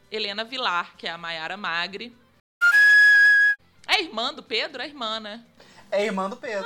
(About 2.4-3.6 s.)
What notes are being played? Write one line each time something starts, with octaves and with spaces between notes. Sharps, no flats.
F6
G#6